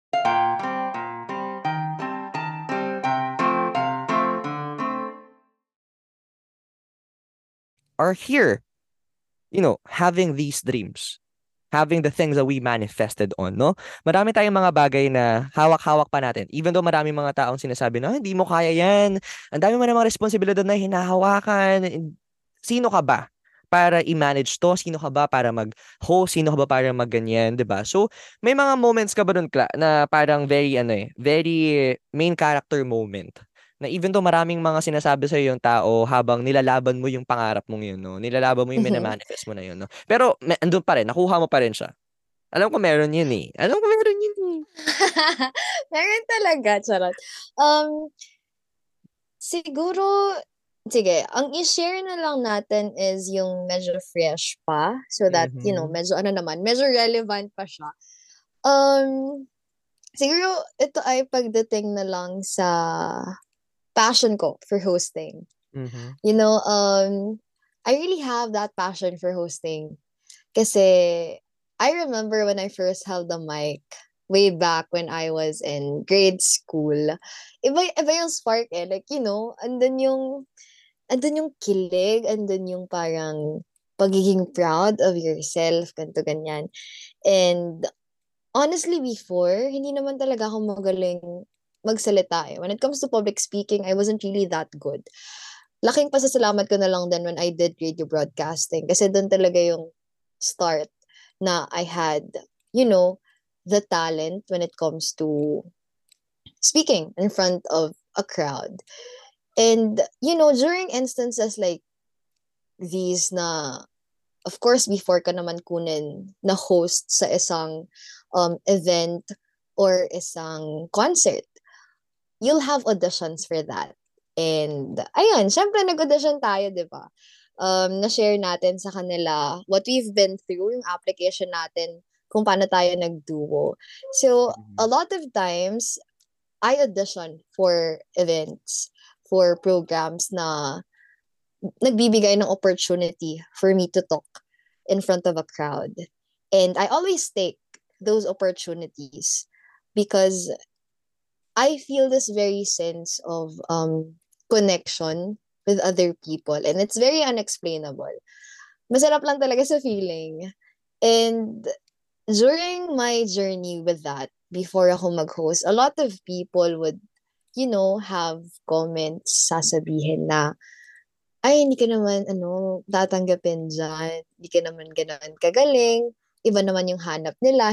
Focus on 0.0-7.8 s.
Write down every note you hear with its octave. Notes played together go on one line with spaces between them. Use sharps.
F5
A#2 G5
G3 C4
A#2
G3 C4
D#3 G5
G3 C4 A5
D#3 A5
G3 C4
C3 G5
F3 A3 C4
C3 F5
F3 A3 C4
D3
A3 C4